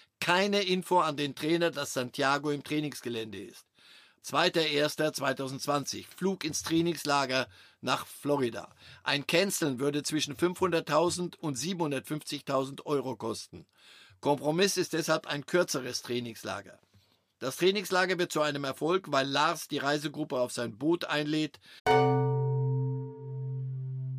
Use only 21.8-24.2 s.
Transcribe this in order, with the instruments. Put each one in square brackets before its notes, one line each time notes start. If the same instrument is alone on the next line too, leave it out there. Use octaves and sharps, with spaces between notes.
[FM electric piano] C3 [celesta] A4 A#5 [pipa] D5 F#5